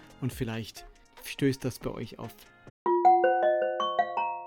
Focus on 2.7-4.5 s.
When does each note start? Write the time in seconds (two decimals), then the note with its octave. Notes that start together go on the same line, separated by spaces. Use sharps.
2.86 F4
3.05 F#5
3.24 C5
3.43 D#5
3.62 C5
3.80 C#6
3.99 F5
4.17 A#5